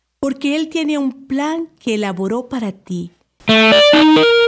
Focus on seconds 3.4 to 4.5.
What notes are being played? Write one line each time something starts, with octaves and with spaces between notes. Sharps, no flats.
A3
D5
D#4
A#4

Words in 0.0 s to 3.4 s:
porque Él tiene un plan que elaboró para ti